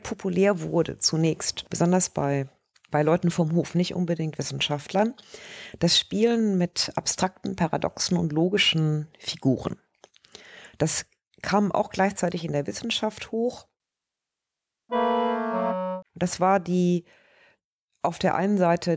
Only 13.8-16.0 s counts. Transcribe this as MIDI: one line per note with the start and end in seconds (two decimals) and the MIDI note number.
14.92 15.71 57
14.92 15.71 58
14.92 15.33 71
15.52 15.96 54